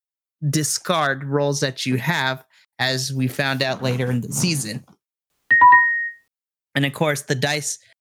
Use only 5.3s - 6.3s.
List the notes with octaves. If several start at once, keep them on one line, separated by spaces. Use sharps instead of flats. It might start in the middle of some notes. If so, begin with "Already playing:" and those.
A#6
B5
A#6